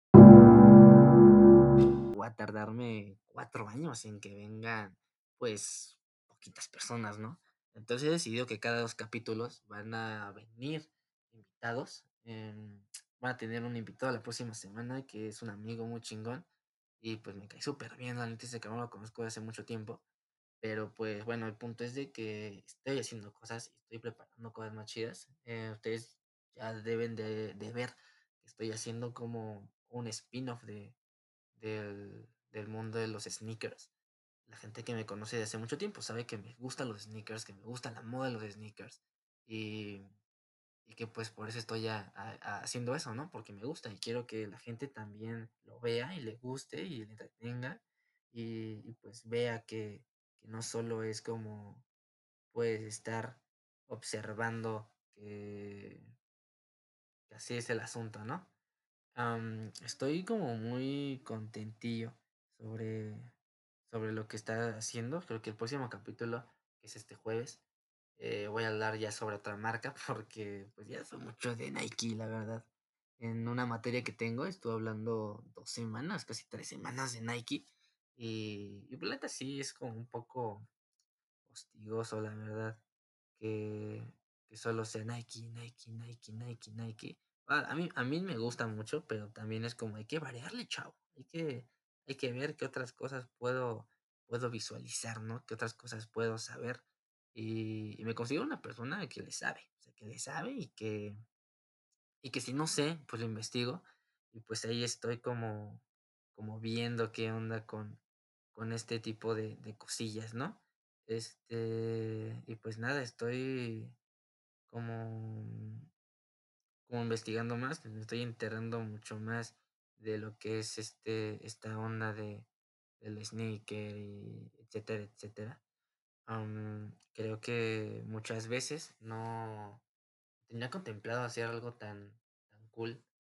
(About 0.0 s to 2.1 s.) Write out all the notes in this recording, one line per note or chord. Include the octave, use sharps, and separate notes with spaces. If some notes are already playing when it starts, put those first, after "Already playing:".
C#2 A#2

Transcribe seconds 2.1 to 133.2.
Voy a tardarme cuatro años en que vengan, pues, poquitas personas, ¿no? Entonces he decidido que cada dos capítulos van a venir invitados. Em, van a tener un invitado la próxima semana que es un amigo muy chingón. Y pues me cae súper bien, la neta, ese no lo conozco desde hace mucho tiempo. Pero pues bueno, el punto es de que estoy haciendo cosas y estoy preparando cosas más chidas. Eh, ustedes ya deben de, de, ver que estoy haciendo como un spin-off de, del, del, mundo de los sneakers. La gente que me conoce desde hace mucho tiempo sabe que me gustan los sneakers, que me gusta la moda de los sneakers. Y, y que pues por eso estoy ya haciendo eso, ¿no? Porque me gusta y quiero que la gente también lo vea y le guste y le entretenga y, pues vea que no solo es como puedes estar observando que, que así es el asunto, ¿no? estoy como muy contentillo sobre, sobre lo que está haciendo. Creo que el próximo capítulo, que es este jueves, eh, voy a hablar ya sobre otra marca porque pues ya soy mucho de Nike, la verdad. En una materia que tengo, estuve hablando dos semanas, casi tres semanas de Nike. Y, y pues, sí es como un poco hostigoso, la verdad, que, que solo sea Nike, Nike, Nike, Nike, Nike. Ah, a, mí, a mí me gusta mucho, pero también es como hay que variarle, chavo. Hay que, hay que ver qué otras cosas puedo, puedo visualizar, ¿no? Qué otras cosas puedo saber. Y, me considero una persona que le sabe, o sea, que le sabe y que, y que si no sé, pues lo investigo. Y pues ahí estoy como, como viendo qué onda con, con este tipo de, de cosillas, ¿no? Este, y pues nada, estoy como, como investigando más, me estoy enterando mucho más de lo que es este, esta onda de, del sneaker y etcétera, etcétera. creo que muchas veces no tenía contemplado hacer algo tan, tan cool.